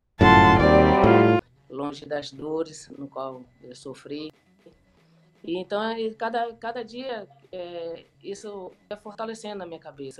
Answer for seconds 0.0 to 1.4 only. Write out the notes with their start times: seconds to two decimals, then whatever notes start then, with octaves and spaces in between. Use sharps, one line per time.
0.21 G1 F#2 A2 F4 F#5 A5 C6
0.60 D#2 C3 F#3 G3 C4 D5
1.04 A2 F4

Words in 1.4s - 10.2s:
longe das dores no qual eu sofri. Então, cada, cada dia, é, isso é fortalecendo a minha cabeça.